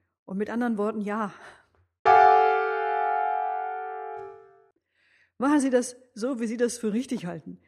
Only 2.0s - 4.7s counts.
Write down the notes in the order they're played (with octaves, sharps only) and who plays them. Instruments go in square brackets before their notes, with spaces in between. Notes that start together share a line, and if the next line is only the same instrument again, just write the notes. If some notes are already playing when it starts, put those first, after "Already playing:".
[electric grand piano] G4 A4 F5 F#5 G#5 D6